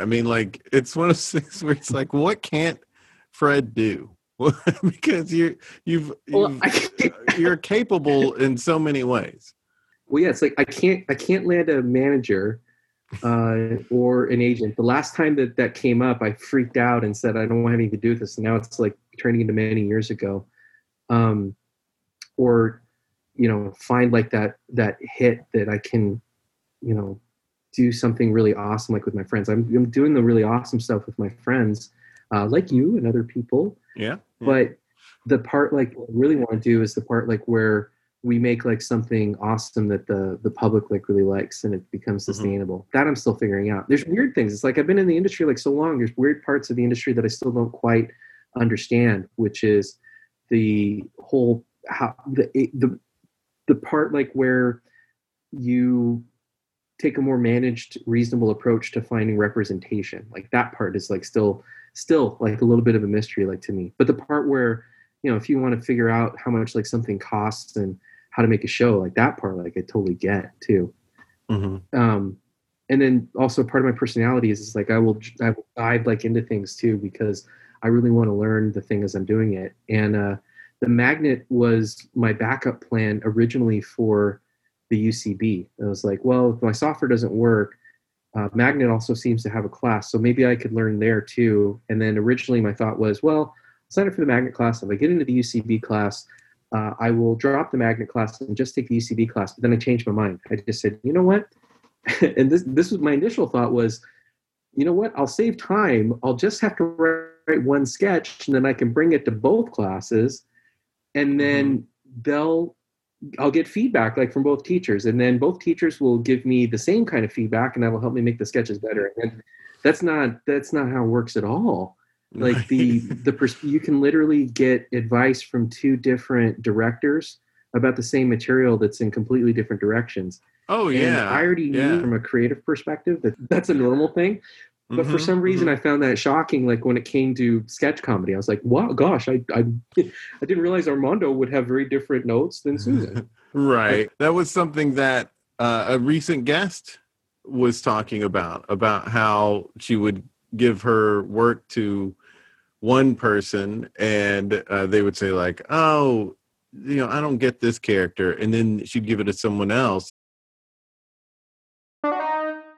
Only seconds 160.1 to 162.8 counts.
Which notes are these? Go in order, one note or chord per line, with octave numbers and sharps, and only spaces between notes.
D4
F#4
D#4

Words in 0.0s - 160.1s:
I mean like it's one of those things where it's like what can't fred do? Because you're you've, you've you're capable in so many ways. Well yeah it's like i can't i can't land a manager uh, or an agent. The last time that that came up, I freaked out and said, I don't want anything to do with this. And now it's like turning into many years ago. Um, or, you know, find like that, that hit that I can, you know, do something really awesome, like with my friends. I'm, I'm doing the really awesome stuff with my friends, uh, like you and other people. Yeah, yeah. But the part like I really want to do is the part like where we make like something awesome that the the public like really likes and it becomes mm-hmm. sustainable. Mm-hmm. that i'm still figuring out. There's weird things. It's like i've been in the industry like so long. There's weird parts of the industry that i still don't quite understand which is the whole how the the the part like where you take a more managed reasonable approach to finding representation. Like that part is like still still like a little bit of a mystery like to me. But the part where you know if you want to figure out how much like something costs and how to make a show like that part like i totally get too. Mm-hmm. um and then also part of my personality is, is like i will i will dive like into things too because i really want to learn the thing as i'm doing it. And uh the magnet was my backup plan originally for the ucb i was like well if my software doesn't work uh, magnet also seems to have a class so maybe i could learn there too. And then originally my thought was well sign up for the magnet class. If i get into the ucb class uh, I will drop the magnet class and just take the UCB class. But then I changed my mind. I just said, you know what? and this this was my initial thought was, you know what? I'll save time. I'll just have to write one sketch, and then I can bring it to both classes, and then mm-hmm. they'll I'll get feedback like from both teachers, and then both teachers will give me the same kind of feedback, and that will help me make the sketches better. And that's not that's not how it works at all like right. the the pers- you can literally get advice from two different directors about the same material that's in completely different directions oh yeah and i already yeah. knew from a creative perspective that that's a normal thing but mm-hmm, for some reason mm-hmm. i found that shocking like when it came to sketch comedy i was like wow gosh i i, I didn't realize armando would have very different notes than susan right that was something that uh, a recent guest was talking about about how she would give her work to one person and uh, they would say like oh you know i don't get this character and then she'd give it to someone else